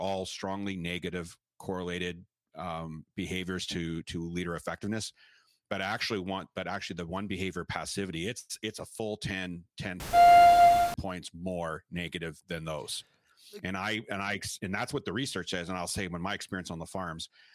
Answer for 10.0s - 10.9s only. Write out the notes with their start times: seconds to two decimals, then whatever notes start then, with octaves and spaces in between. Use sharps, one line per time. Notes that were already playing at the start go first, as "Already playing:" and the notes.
10.14 F5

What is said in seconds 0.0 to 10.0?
all strongly negative correlated um, behaviors to to leader effectiveness but actually want but actually the one behavior passivity it's it's a full 10 10